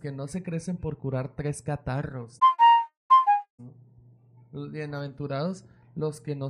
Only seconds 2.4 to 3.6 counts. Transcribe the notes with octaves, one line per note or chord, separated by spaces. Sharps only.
C6
A#5
C6
G#5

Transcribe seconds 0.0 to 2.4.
que no se crecen por curar tres catarros,